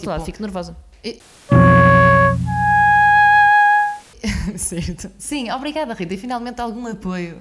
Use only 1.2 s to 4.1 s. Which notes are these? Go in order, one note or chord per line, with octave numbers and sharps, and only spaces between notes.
B1 F2 C#5
G#5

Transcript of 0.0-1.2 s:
outro lado, tipo, fico nervosa.